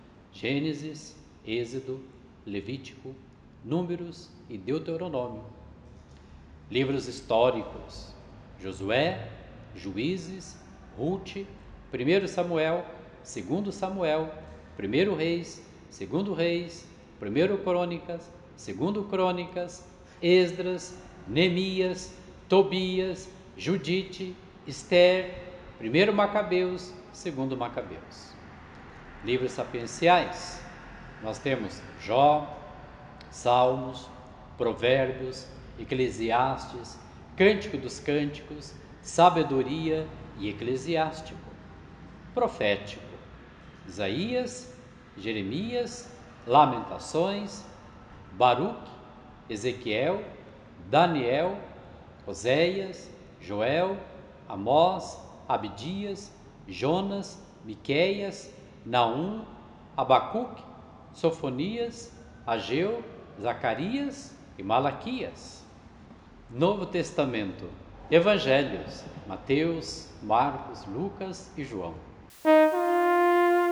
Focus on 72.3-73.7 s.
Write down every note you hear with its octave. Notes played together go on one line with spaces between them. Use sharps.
D#4
F4